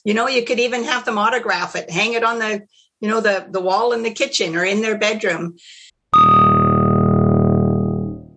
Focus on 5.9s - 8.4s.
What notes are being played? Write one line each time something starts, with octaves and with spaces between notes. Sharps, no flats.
D#1 D#6